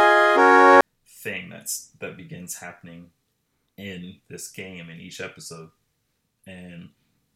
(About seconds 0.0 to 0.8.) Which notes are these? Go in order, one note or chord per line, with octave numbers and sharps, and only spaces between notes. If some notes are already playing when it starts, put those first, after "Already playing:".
Already playing: F4 G#4 D#5 G#5
C#4 F#4 A#4 C#5